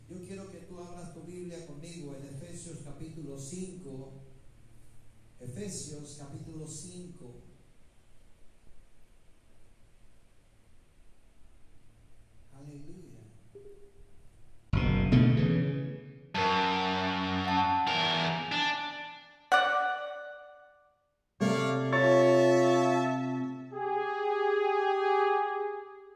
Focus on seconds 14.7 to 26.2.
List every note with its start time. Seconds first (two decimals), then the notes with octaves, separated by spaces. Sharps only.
14.73 F#1 B2
15.12 B2 D3 A3
15.37 C#3 E3
16.35 F#2 A#4 A5
17.45 F#5 A5
17.87 E2 A#4 G#5
18.52 D4
19.52 D5 F#5
21.41 C3 A3 C#5 D5 F5
21.93 F4 C#5 E5 A5 C#6 A6
23.73 G4 G#4